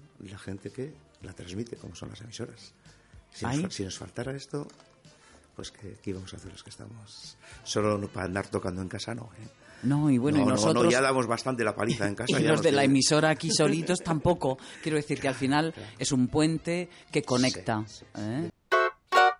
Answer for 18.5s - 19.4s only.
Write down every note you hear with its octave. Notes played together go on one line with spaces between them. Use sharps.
F#4 A4 C5 E5
F#4 A#4 D5 F#5